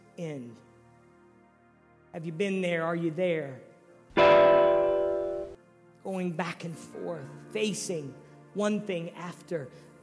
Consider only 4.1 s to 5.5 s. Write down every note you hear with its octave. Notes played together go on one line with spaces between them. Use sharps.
F4 G4 B4 D5 E5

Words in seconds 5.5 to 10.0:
going back and forth, facing one thing after